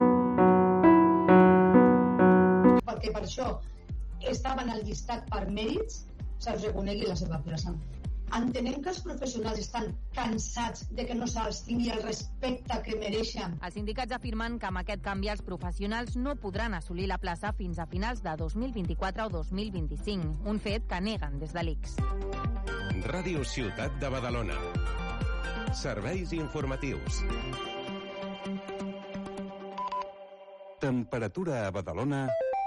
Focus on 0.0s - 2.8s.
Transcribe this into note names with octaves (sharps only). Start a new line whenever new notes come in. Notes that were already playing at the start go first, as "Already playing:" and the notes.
Already playing: F#3 B3
F#3
E4
F#3
B3
F#3
B3